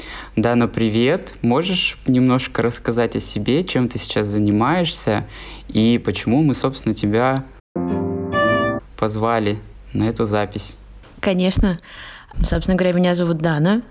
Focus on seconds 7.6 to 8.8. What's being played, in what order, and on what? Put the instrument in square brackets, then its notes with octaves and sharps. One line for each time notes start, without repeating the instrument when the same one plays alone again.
[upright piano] F2 F3
G2 G3
[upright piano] A#1 A#2 [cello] D5
[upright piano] A2
C2 C3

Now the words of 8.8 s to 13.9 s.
позвали на эту запись? Конечно. Собственно говоря, меня зовут Дана.